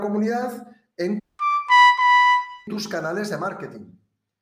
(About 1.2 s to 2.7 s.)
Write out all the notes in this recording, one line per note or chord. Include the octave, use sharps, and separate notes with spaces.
D6
B5
B5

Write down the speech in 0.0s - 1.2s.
comunidad en